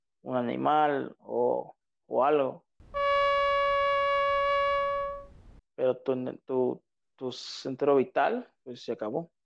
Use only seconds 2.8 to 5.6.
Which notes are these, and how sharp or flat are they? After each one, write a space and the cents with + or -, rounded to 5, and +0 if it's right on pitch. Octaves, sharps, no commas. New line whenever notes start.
C#5 +30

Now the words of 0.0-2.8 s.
un animal o, o algo,